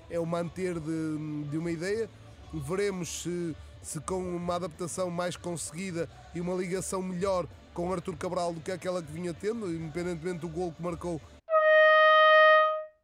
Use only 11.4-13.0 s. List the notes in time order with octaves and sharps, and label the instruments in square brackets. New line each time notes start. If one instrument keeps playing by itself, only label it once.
[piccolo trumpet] D#5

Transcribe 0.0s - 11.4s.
é o manter de, de uma ideia. Veremos se, se com uma adaptação mais conseguida e uma ligação melhor com Artur Cabral do que aquela que vinha tendo, independentemente do gol que marcou